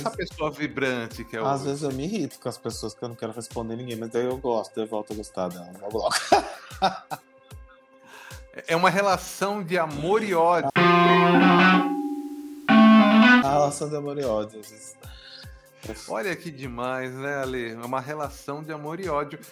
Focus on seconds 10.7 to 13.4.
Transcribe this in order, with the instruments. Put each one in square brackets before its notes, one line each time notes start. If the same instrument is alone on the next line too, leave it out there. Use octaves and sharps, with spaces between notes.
[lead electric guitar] F3 [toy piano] F#4
[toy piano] F#4
F4
C#4
[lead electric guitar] F#3 [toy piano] D4
[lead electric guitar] F3
F#3
[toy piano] D4
[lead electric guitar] A3 [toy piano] C#4
[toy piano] D4
C#4
[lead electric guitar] G#3 [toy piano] C#4
[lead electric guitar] A3
B3